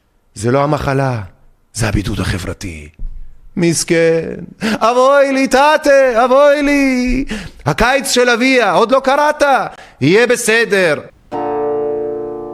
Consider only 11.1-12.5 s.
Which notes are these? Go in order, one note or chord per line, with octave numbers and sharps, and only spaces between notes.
A#2 D3 A#5